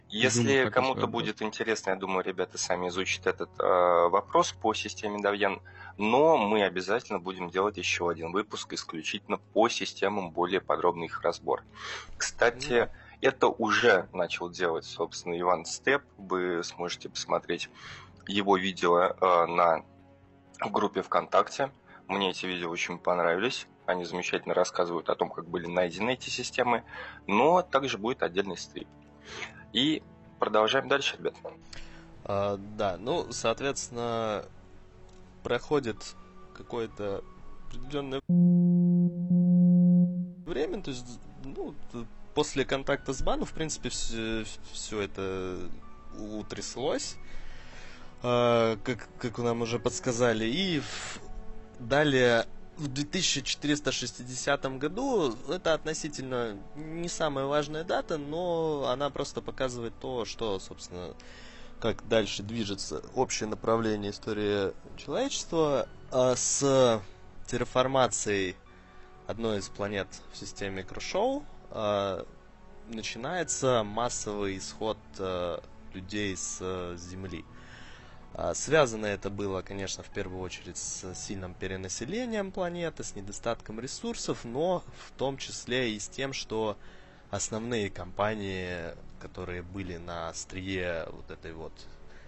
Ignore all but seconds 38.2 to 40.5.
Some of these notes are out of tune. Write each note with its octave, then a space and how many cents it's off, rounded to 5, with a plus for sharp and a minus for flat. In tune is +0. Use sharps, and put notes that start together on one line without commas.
F3 +10
F3 +25